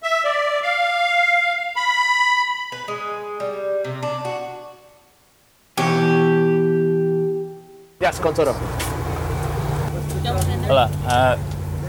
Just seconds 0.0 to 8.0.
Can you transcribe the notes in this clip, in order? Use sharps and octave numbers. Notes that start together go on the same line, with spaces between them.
E5
D5
F5
B5
B4
G#3
G3
C3
D4
F#4
B2 E3 G4 C#5